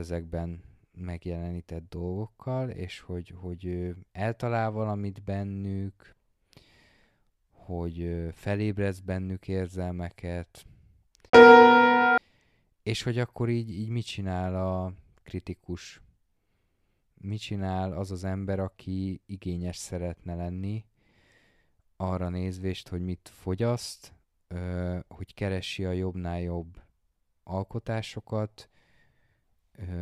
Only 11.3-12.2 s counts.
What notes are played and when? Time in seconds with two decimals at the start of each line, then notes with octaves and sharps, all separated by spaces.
11.33 B3 A#4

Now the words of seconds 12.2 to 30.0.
és hogy akkor így, így mit csinál a kritikus? Mit csinál az az ember, aki igényes szeretne lenni, arra nézvést, hogy mit fogyaszt, hogy keresi a jobbnál jobb alkotásokat,